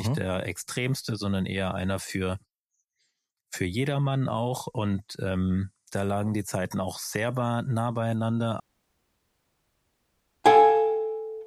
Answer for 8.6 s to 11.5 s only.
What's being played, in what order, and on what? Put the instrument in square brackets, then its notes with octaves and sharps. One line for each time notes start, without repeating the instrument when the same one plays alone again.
[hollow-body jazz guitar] A4 F5 G5 G#5